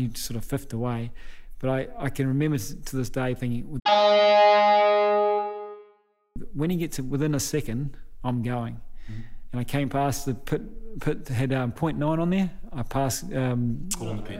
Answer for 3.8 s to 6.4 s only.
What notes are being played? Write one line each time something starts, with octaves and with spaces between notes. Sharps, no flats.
G#4 D#5